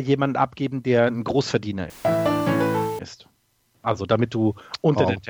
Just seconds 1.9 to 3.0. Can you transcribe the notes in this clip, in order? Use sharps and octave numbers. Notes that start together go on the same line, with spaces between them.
A2 E3 E4 E5
D4 D5
A2 E3 C#4 C#5
B4
A4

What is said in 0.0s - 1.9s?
jemanden abgeben, der ein Großverdiener